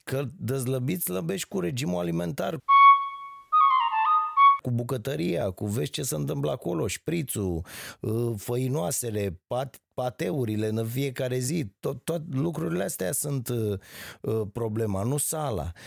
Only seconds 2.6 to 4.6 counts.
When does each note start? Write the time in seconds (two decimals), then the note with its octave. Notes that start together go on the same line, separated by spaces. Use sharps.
2.69 C#6
3.52 D#6
3.61 C#6
3.70 C6
3.80 A#5
3.91 A5
4.05 D#6
4.37 C#6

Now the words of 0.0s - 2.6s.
că de slăbit slăbești cu regimul alimentar,